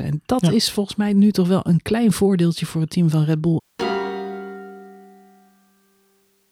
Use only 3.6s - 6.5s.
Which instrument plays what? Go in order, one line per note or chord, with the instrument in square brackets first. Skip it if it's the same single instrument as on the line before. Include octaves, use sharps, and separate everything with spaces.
[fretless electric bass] G3 C#4 [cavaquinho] F#4 F5 D#6 [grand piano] G4 [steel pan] A#4 B5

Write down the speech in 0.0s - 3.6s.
En dat Ja. is volgens mij nu toch wel een klein voordeeltje voor het team van Red Bull